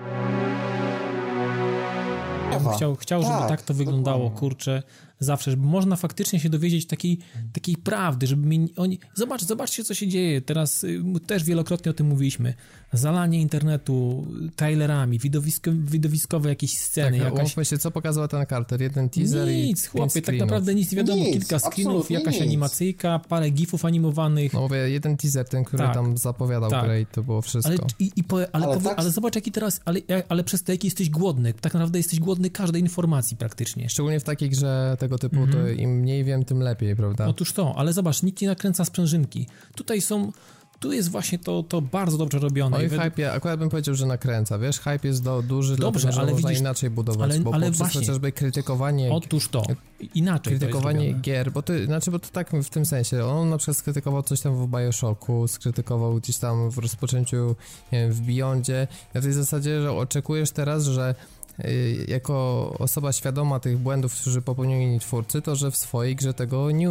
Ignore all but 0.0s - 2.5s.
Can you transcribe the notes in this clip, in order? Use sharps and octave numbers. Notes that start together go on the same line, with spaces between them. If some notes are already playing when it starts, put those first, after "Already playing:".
Already playing: B2 G3 C#4
B2 F#3 B3
E2 C#3 F#3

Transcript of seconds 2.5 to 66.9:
Ja bym sprawa. chciał, chciał żeby Tak, tak to wyglądało, dokładnie. kurczę, zawsze, żeby można faktycznie się dowiedzieć takiej, takiej prawdy, żeby mi, oni, zobacz, zobaczcie co się dzieje, teraz y, też wielokrotnie o tym mówiliśmy, zalanie internetu trailerami, widowisko, widowiskowe jakieś sceny, Tak, jakaś... umówmy się, co pokazała ten Carter? Jeden teaser i Nic, pięć chłopie, tak naprawdę nic nie wiadomo, Nic, kilka screenów, jakaś nic. animacyjka, parę gifów animowanych, No mówię, jeden teaser, ten, który Tak. tam zapowiadał Tak. grę i to było wszystko. Ale, i, i powie, ale, Ale powie, tak- ale zobacz jaki teraz, ale, ale przez to jaki jesteś głodny, tak naprawdę jesteś głodny każdej informacji praktycznie. Szczególnie w takiej grze tego typu, Mhm. to im mniej wiem, tym lepiej, prawda? Otóż to, ale zobacz, nikt nie nakręca sprzężynki. Tutaj są, tu jest właśnie to, to bardzo dobrze robione. Oj, hype, akurat bym powiedział, że nakręca, wiesz, hype jest do, duży, Dobrze, dlatego, że ale można widzisz- inaczej budować, ale- bo ale poprzez właśnie- chociażby krytykowanie, Otóż to, inaczej krytykowanie to gier, bo to, znaczy, bo to tak w tym sensie, on na przykład skrytykował coś tam w Bioshocku, skrytykował gdzieś tam w rozpoczęciu, nie wiem, w Beyondzie, na tej zasadzie, że oczekujesz teraz, że jako osoba świadoma tych błędów, którzy popełnili twórcy, to że w swojej grze tego nie